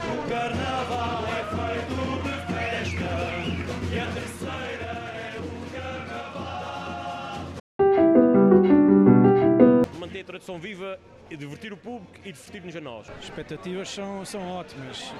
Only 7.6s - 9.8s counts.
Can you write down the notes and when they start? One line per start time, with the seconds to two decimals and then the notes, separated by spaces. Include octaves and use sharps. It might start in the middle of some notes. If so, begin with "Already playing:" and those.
7.79 G4
7.97 E4
8.15 B3
8.34 G3
8.51 F#4
8.70 D4
8.88 G3
9.06 B2
9.24 G4
9.42 E4
9.60 B3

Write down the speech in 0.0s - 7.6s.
O carnaval é feito de festa e a terceira é o carnaval.